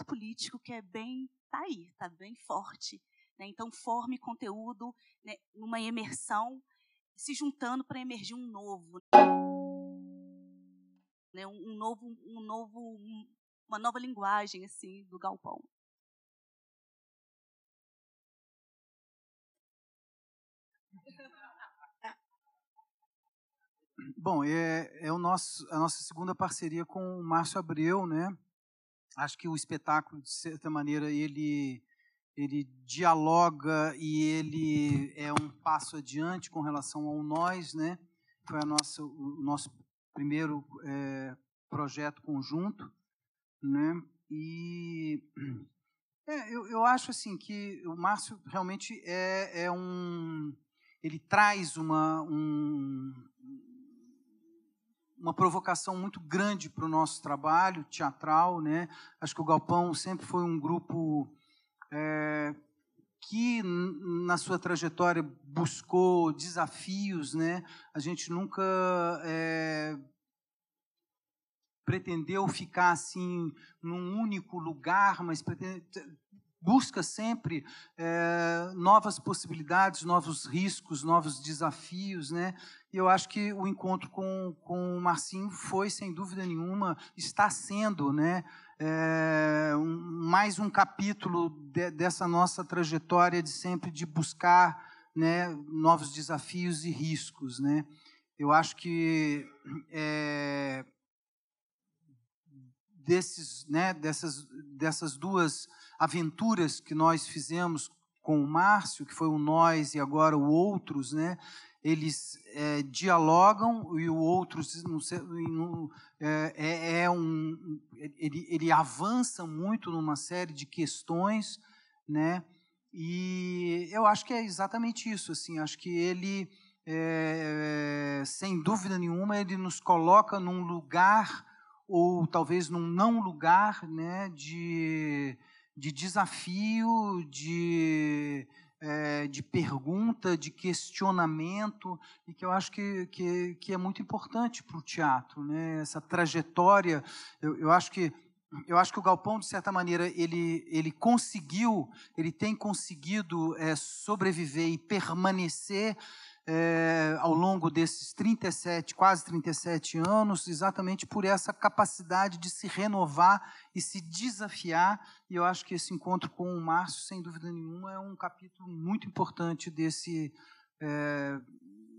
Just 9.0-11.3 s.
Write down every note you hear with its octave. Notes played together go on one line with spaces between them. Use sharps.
F#3 C#4 G#5